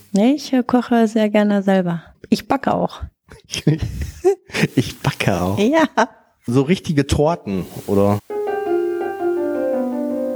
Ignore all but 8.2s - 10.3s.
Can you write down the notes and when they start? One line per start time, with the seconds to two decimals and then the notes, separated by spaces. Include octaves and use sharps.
8.30 G#4
8.47 G4
8.66 F4
9.01 G4
9.19 F4
9.37 D4
9.55 C4
9.73 B3
9.92 D4
10.10 C4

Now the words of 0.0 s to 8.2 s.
Nee, ich äh, koche sehr gerne selber. Ich backe auch. ich backe auch. Ja. So richtige Torten, oder?